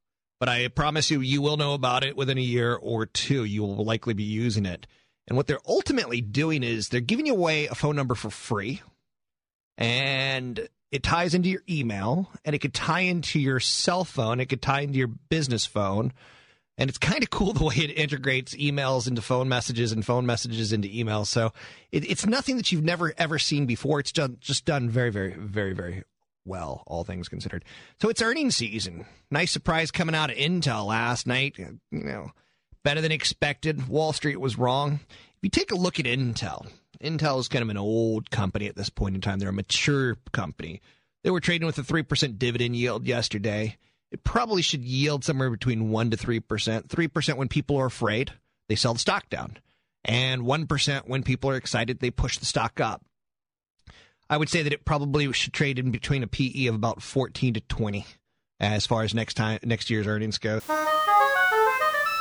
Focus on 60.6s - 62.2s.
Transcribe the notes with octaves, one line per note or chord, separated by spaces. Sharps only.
D#4
D#5
G#4
C#5
F#5
A4
C5
D#5
D5
E6